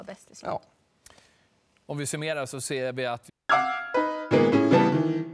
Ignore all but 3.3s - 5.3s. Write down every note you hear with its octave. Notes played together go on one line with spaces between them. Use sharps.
F5 F#5 D6 E6 F6 G#6
D#4 B4
A#2 D#3 G#3 A#3 B3
A2 C#4 G#4
C#3 E3 G3 B3 A5
D#3 E3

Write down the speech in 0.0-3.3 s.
bäst i slut. Ja. Om vi summerar så ser vi att